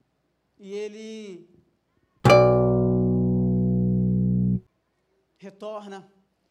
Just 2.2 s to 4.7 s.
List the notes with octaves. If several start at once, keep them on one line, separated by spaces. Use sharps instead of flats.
B1 D5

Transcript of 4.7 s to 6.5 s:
retorna.